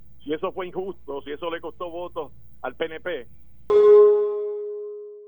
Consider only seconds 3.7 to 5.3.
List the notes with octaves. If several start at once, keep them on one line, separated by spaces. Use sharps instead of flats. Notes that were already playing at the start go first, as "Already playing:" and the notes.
Already playing: G#3